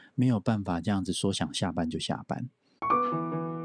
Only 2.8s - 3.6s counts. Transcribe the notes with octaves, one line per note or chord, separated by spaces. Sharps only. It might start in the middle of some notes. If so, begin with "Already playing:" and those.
C#6
B3 D6
E3
E3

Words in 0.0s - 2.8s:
没有办法这样子说想下班就下班。